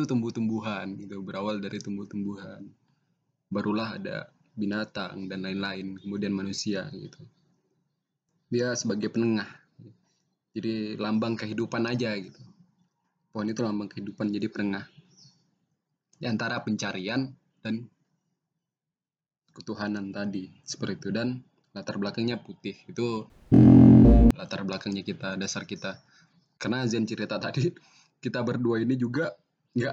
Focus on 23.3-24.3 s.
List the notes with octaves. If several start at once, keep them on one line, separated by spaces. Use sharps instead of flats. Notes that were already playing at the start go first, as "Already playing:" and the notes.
F1 B2
A1 A#2